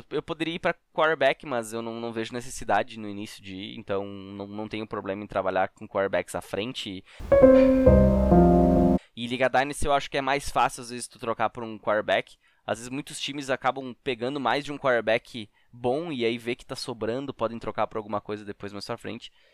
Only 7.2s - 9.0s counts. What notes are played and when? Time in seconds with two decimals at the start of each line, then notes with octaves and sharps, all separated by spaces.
7.32 C#5
7.42 C4 C5
7.86 C2 C5 D#5
8.31 F3
8.76 F3